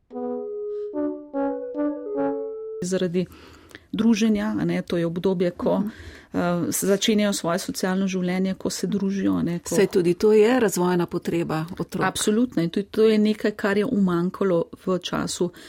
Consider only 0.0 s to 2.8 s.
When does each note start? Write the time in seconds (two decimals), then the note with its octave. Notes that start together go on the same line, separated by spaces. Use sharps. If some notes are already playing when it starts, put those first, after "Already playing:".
0.12 B3 G#4
0.94 D4 F#4
1.34 C#4 B4
1.49 B4
1.62 B4
1.75 D4 B4
1.85 C#5
1.96 B4
2.06 G#4
2.16 C#4 A4